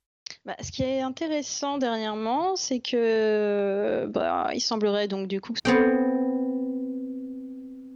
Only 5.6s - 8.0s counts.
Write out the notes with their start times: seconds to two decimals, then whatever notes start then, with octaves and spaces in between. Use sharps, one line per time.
5.65 B3 C4 G5